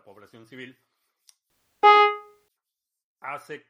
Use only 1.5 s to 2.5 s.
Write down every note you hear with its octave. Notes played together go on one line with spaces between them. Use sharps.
G#4